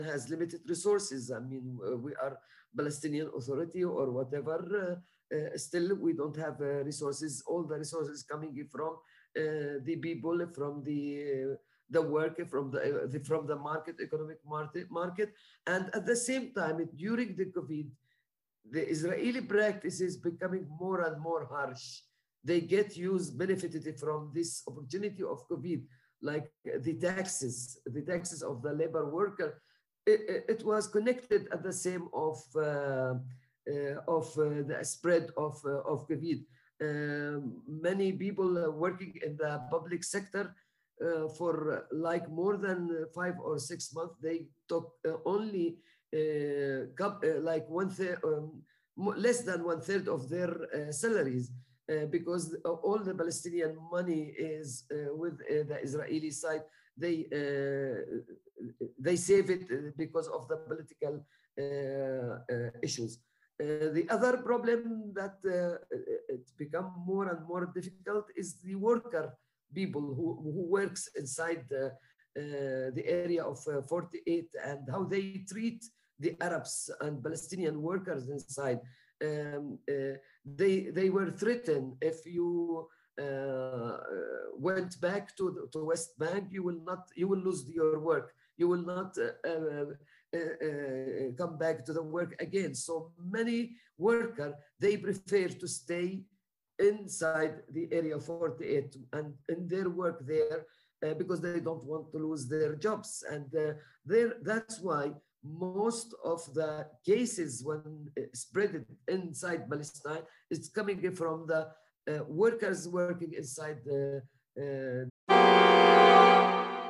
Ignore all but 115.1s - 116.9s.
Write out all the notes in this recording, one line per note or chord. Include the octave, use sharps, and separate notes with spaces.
F#3 A#3 B3 F4 G4 G#4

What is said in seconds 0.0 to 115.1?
has limited resources. I mean, we are Palestinian Authority or whatever. Uh, still, we don't have uh, resources. All the resources coming from the people, from the the work, from the, the, from the market, economic market, market, and at the same time, during the COVID, the Israeli practice is becoming more and more harsh they get used, benefited from this opportunity of COVID, like the taxes, the taxes of the labor worker. It, it was connected at the same of, uh, uh, of uh, the spread of, uh, of COVID. Um, many people working in the public sector uh, for like more than five or six months, they took uh, only like one third, um, less than one third of their salaries. Uh, because all the Palestinian money is uh, with uh, the Israeli side. They they save it because of the political issues. the other problem that it's become more and more difficult is the worker people who, who works inside the, uh, the area of uh, 48 and how they treat the Arabs and Palestinian workers inside um, uh, they they were threatened if you uh, went back to the, to West Bank, you will not you will lose your work. You will not uh, uh, uh, come back to the work again. So many workers they prefer to stay inside the area 48 and in their work there uh, because they don't want to lose their jobs and uh, there that's why most of the cases when spread inside Palestine is coming from the uh, workers working inside the, uh,